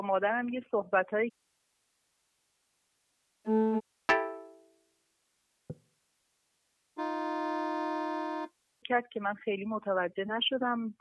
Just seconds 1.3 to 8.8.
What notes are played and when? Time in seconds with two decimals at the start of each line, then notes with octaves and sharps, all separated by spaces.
3.47 A3
4.09 E4 G4 A4
6.98 D#4 F4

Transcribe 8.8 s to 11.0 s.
کرد که من خیلی متوجه نشدم